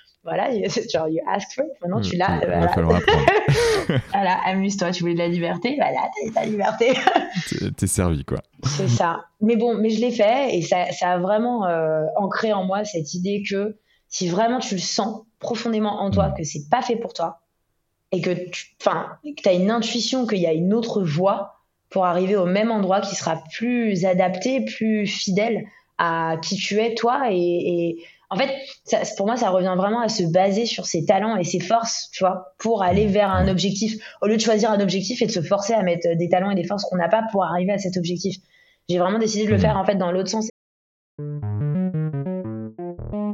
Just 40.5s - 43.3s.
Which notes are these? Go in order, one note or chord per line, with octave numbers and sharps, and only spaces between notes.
D3
G#2
D3
F#3
D#3
C#3
F#3
A2
F3
D#1
G#3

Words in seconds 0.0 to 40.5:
voilà, genre, you ask for it, maintenant tu l'as. Voilà, voilà amuse-toi, tu voulais de la liberté, voilà, t'as ta liberté. T'es servi, quoi. C'est ça. Mais bon, mais je l'ai fait et ça, ça a vraiment euh, ancré en moi cette idée que si vraiment tu le sens profondément en toi mm. que c'est pas fait pour toi et que tu as une intuition qu'il y a une autre voie pour arriver au même endroit qui sera plus adapté, plus fidèle à qui tu es toi et, et en fait, ça, pour moi, ça revient vraiment à se baser sur ses talents et ses forces, tu vois, pour aller vers un objectif. Au lieu de choisir un objectif et de se forcer à mettre des talents et des forces qu'on n'a pas pour arriver à cet objectif. J'ai vraiment décidé de le faire en fait dans l'autre sens.